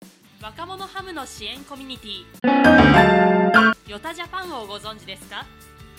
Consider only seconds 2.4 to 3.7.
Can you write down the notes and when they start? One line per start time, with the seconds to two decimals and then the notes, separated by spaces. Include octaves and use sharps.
2.44 B3 C#4
2.64 E2 D#4 G6
2.78 D2
2.94 F#3 G#3 F5 A5 A6
3.54 A3 C#6 F6 G6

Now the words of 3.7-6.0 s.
ヨタジャパンをご存知ですか？